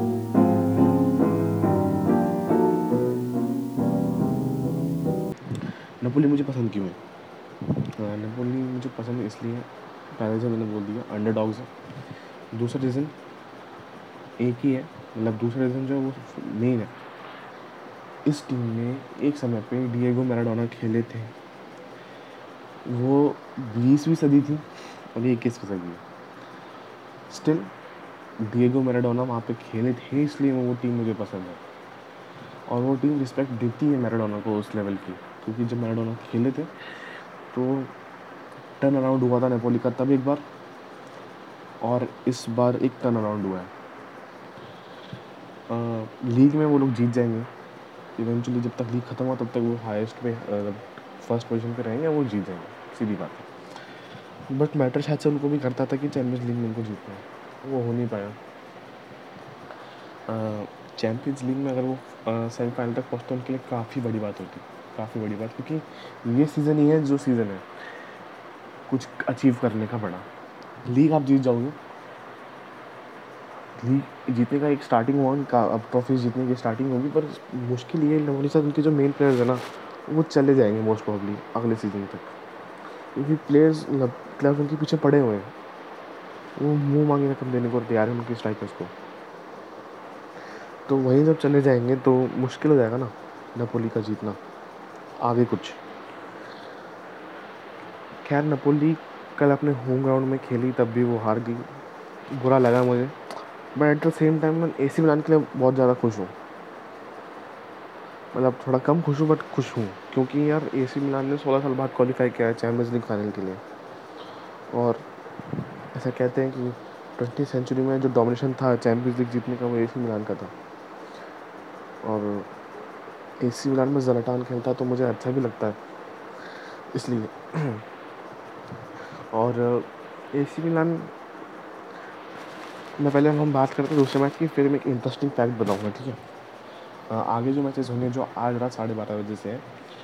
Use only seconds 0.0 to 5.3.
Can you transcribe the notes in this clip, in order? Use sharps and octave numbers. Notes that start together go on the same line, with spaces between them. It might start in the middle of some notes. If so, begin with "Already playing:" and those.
Already playing: A2 F#3 A#3
G#2 F3 G#3 C4 F4
C#3 F3 G#3 C4
G#2 E3 G#3
F#2 D#3 G3
F3 A#3 D4 G4
F3 A#3 D#4 F#4 A4
B2 F#3 B3
A#3 C#4 F4
E2 B2 G3 A#3 C#4
C3 D#3 G#3
E2 C#3 E3
G2 D#3 F#3 B3